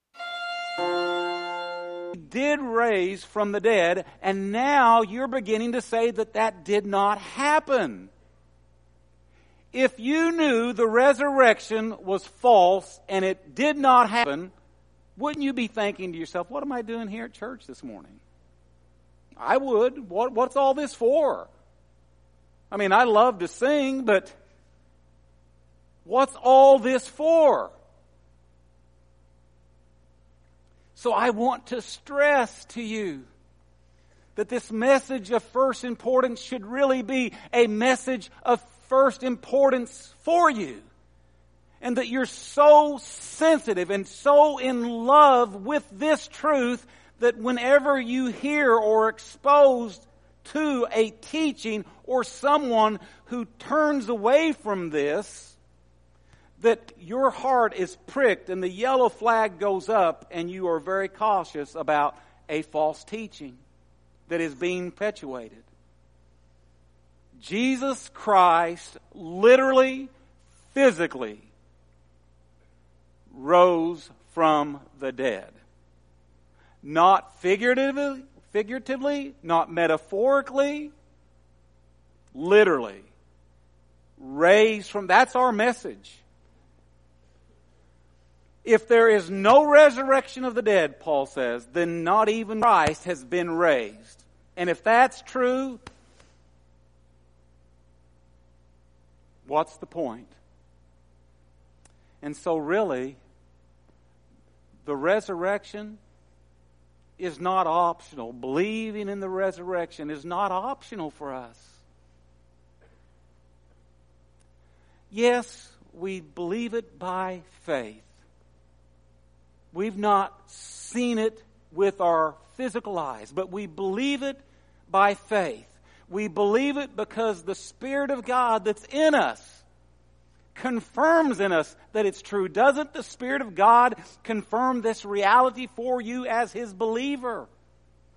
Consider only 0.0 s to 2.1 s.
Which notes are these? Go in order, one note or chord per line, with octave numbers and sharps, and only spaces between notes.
F5
F3